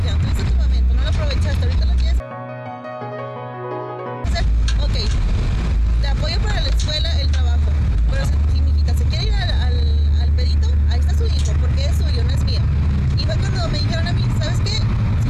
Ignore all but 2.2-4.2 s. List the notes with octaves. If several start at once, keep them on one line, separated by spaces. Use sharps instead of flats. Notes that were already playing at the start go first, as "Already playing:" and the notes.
Already playing: B2 C#5 D#5
B2 C#5
D#5
B2 F#5
D#5
B2 G#4
D#5
C#5
B2 B4
F#4
B4
D#4 G#4
G#4
C#5
B2 B4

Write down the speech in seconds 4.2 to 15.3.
hacer, ok, te apoyo para la escuela, el trabajo, pero si, si mi hijita se quiere ir al, al, al pedito, ahí está su hijo, porque es suyo, no es mío. Y fue cuando me dijeron a mí, ¿sabes qué? Si